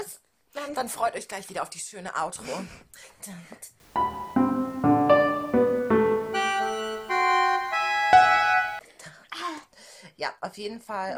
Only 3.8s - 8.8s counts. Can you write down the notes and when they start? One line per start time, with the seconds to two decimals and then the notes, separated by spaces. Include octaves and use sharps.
3.96 B5
4.36 C4
4.84 D3
5.10 D5
5.54 B3
5.90 A3
6.34 G4 G5 F#6
6.59 A3 F#6
7.09 F#4 G5 C6
7.72 E5 G#5
8.13 F#5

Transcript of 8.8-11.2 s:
Ja, auf jeden Fall.